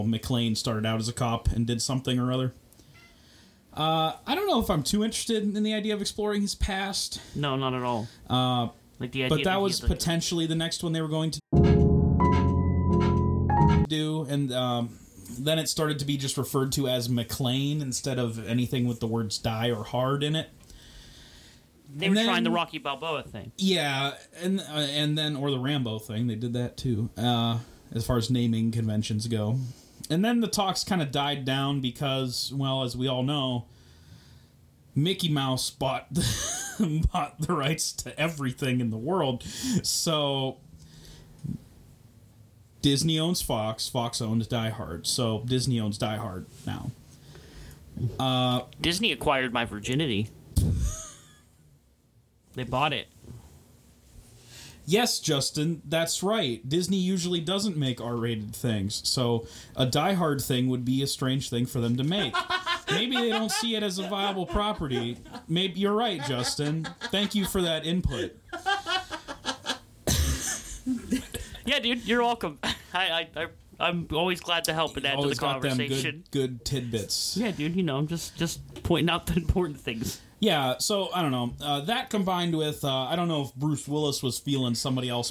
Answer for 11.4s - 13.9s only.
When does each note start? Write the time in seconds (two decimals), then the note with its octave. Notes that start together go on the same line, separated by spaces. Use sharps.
11.53 F1 D#2 C#3 F3 G#3
12.20 F1 F2 C#3 F#3 B5
12.89 F1 F2 F3 G#3
13.50 G#5
13.57 F1 D#2 D#3 G#3 A#5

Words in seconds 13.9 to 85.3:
do, and um, then it started to be just referred to as McClane instead of anything with the words "die" or "hard" in it. They and were trying the Rocky Balboa thing. Yeah, and uh, and then or the Rambo thing, they did that too. Uh, as far as naming conventions go, and then the talks kind of died down because, well, as we all know, Mickey Mouse bought bought the rights to everything in the world, so Disney owns Fox. Fox owns Die Hard, so Disney owns Die Hard now. Disney acquired my virginity. They bought it. Yes, Justin, that's right. Disney usually doesn't make R-rated things, so a Die Hard thing would be a strange thing for them to make. Maybe they don't see it as a viable property. Maybe you're right, Justin. Thank you for that input. Yeah, dude, you're welcome. I, I, I I'm always glad to help and add to the Always got them conversation. good, good tidbits. Yeah, dude, you know, I'm just just pointing out the important things. Yeah, so I don't know. Uh, that combined with uh, I don't know if Bruce Willis was feeling somebody else